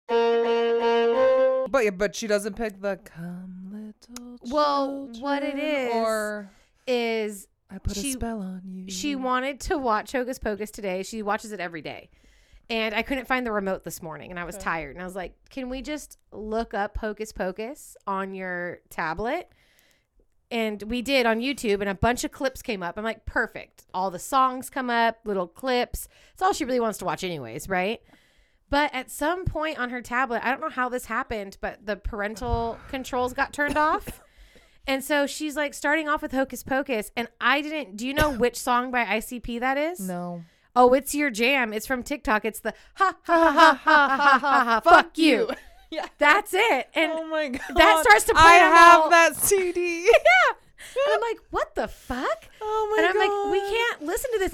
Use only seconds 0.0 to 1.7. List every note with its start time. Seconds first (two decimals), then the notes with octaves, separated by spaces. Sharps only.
0.09 A#3
0.45 A#3
0.80 A#3
1.15 C4